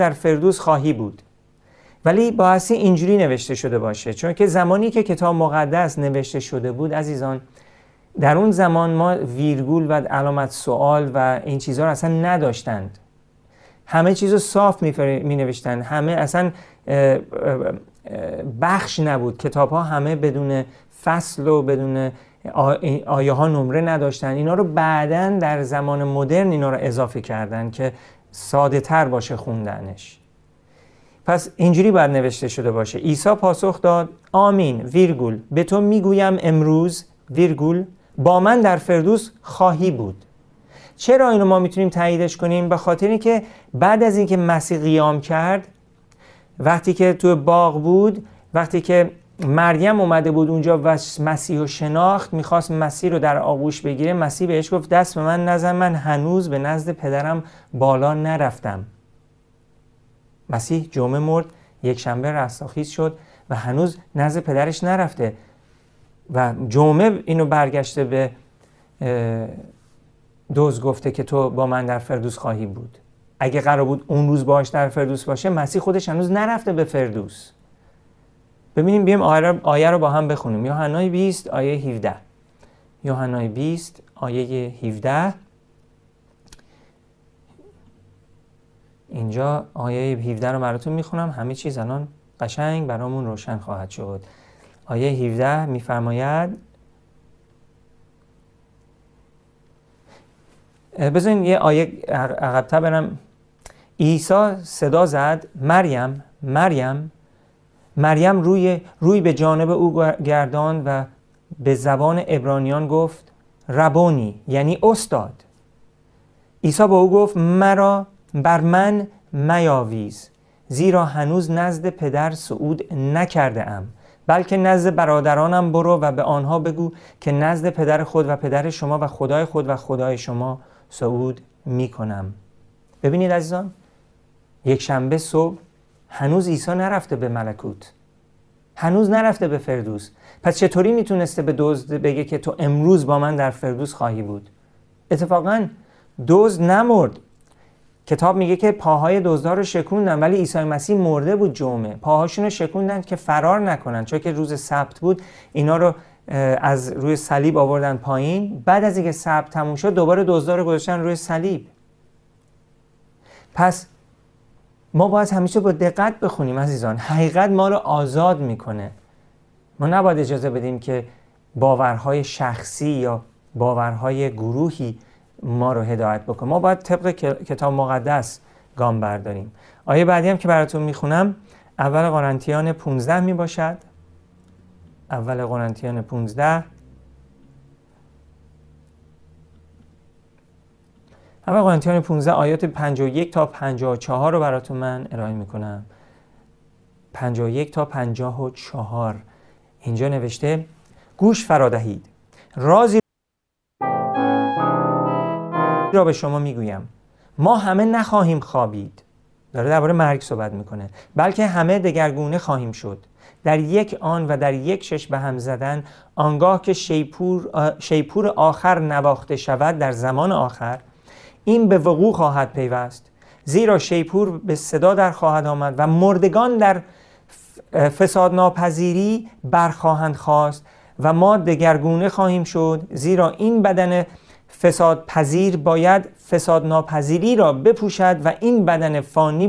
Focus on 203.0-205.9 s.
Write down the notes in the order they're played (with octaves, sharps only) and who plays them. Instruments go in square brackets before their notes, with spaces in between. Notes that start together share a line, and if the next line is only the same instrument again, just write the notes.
[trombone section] E2 A2 C3 [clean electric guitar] G4
[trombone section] A2 B3 C#4 [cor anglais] G#5
[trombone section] C3 D4 D#4 [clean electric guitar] E3 G#3
[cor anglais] E4
[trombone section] E2 C3 D#3 [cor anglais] F4